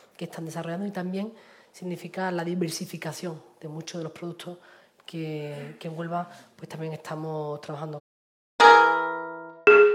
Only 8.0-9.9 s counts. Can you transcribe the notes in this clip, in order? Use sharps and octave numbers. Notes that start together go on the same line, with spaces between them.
E3 G#4 A#4
G#4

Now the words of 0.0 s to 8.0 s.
que están desarrollando y también significa la diversificación de muchos de los productos que, en Huelva pues también estamos trabajando.